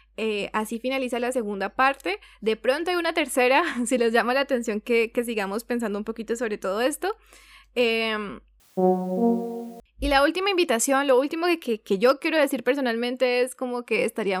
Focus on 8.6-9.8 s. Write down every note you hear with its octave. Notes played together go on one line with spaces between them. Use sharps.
F#3
A#3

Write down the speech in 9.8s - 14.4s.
y la última invitación, lo último que, yo quiero decir personalmente es como que estaría